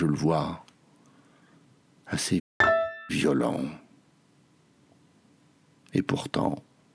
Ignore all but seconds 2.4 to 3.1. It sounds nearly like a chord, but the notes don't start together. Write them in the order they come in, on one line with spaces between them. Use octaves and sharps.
A6 E6 E5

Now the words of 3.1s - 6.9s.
violent. Et pourtant,